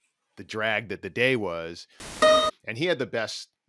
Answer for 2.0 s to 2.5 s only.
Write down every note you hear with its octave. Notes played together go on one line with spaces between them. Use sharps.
D#5